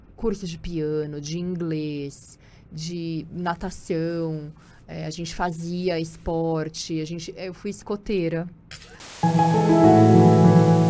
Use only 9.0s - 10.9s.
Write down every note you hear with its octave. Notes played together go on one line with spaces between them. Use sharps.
E3 G#5
G#5
G#3 A4
E4
A2 F#4
E3
E3